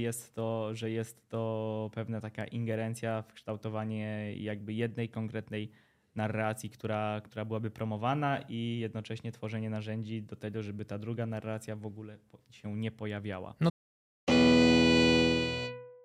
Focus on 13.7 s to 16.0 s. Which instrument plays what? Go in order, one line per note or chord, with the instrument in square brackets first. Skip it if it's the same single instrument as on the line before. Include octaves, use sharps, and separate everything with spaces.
[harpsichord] B1 [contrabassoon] E2 [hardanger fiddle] B4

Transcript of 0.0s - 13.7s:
jest to, że jest to pewna taka ingerencja w kształtowanie jakby jednej konkretnej narracji, która, która byłaby promowana i jednocześnie tworzenie narzędzi do tego, żeby ta druga narracja w ogóle się nie pojawiała. No